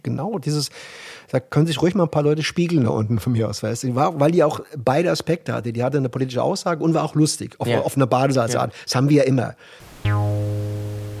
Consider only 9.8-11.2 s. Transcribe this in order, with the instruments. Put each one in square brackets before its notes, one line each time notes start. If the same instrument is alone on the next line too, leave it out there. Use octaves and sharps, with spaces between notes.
[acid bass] G#2